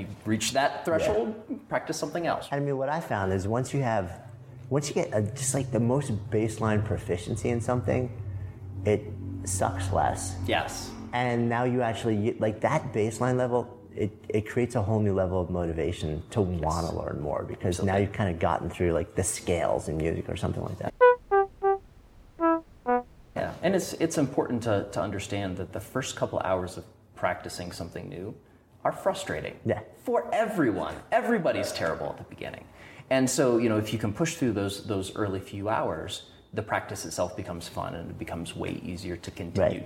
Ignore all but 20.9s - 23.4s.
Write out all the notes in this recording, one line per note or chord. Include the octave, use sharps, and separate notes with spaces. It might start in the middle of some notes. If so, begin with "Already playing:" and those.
B4
G4
G4
E4
B3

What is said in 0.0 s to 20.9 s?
You reach that threshold, practice something else. I mean, what I found is once you have, once you get a, just like the most baseline proficiency in something, it sucks less. Yes. And now you actually like that baseline level. It, it creates a whole new level of motivation to want to learn more because now you've kind of gotten through like the scales in music or something like that.